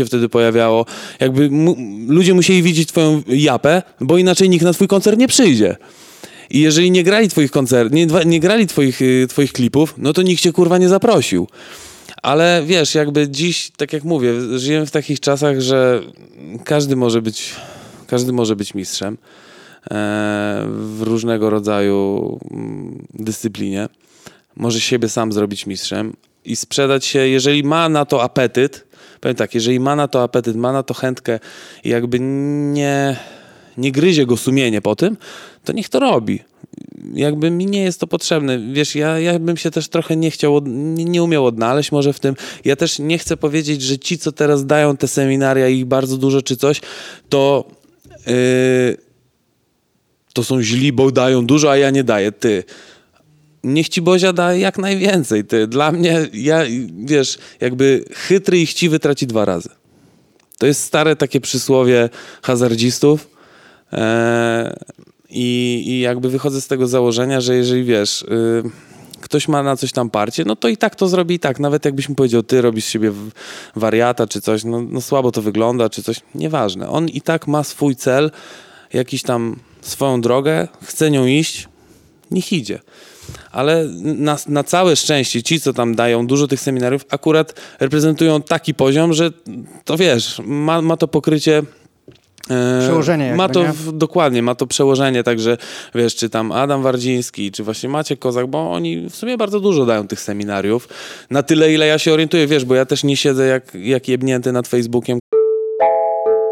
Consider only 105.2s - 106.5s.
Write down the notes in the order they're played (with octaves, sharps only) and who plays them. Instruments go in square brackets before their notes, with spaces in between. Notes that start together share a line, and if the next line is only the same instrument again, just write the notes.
[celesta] A4
C5 E5 G#5
A4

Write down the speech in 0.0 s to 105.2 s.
wtedy pojawiało. Jakby ludzie musieli widzieć twoją japę, bo inaczej nikt na twój koncert nie przyjdzie. I jeżeli nie grali twoich koncertów, nie, nie grali twoich, y, twoich klipów, no to nikt cię kurwa nie zaprosił. Ale wiesz, jakby dziś, tak jak mówię, żyjemy w takich czasach, że każdy może być, każdy może być mistrzem w różnego rodzaju mm, dyscyplinie. Może siebie sam zrobić mistrzem i sprzedać się, jeżeli ma na to apetyt, powiem tak, jeżeli ma na to apetyt, ma na to chętkę i jakby nie, nie gryzie go sumienie po tym, to niech to robi. Jakby mi nie jest to potrzebne. Wiesz, ja, ja bym się też trochę nie chciał, nie, nie umiał odnaleźć może w tym. Ja też nie chcę powiedzieć, że ci, co teraz dają te seminaria, ich bardzo dużo czy coś, to yy, to są źli, bo dają dużo, a ja nie daję. Ty niech ci Bozia da jak najwięcej. Ty. Dla mnie, ja, wiesz, jakby chytry i chciwy traci dwa razy. To jest stare takie przysłowie hazardzistów. Eee, i, I jakby wychodzę z tego założenia, że jeżeli wiesz, yy, ktoś ma na coś tam parcie, no to i tak to zrobi i tak. Nawet jakbyś mu powiedział, ty robisz siebie wariata czy coś, no, no słabo to wygląda czy coś, nieważne. On i tak ma swój cel, jakiś tam swoją drogę, chce nią iść, niech idzie. Ale na, na całe szczęście ci, co tam dają dużo tych seminariów, akurat reprezentują taki poziom, że to wiesz, ma, ma to pokrycie przełożenie. Jakby, ma to w, dokładnie, ma to przełożenie, także wiesz, czy tam Adam Wardziński, czy właśnie Maciek Kozak, bo oni w sumie bardzo dużo dają tych seminariów. Na tyle, ile ja się orientuję, wiesz, bo ja też nie siedzę jak, jak jebnięty nad Facebookiem,